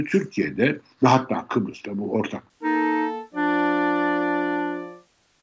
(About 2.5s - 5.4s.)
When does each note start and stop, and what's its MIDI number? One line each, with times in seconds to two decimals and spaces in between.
2.63 3.21 58
2.63 3.07 63
2.63 3.21 69
3.34 5.00 53
3.34 4.88 62
3.34 5.00 65
3.34 5.00 74